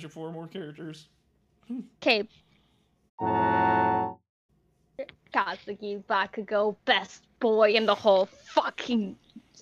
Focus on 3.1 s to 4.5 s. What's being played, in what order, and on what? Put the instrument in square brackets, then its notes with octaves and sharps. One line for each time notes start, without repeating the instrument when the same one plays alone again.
[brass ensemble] F2 A2 F#3 F#5 A5 A#5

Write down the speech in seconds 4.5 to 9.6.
Katsuki Bakugo, best boy in the whole fucking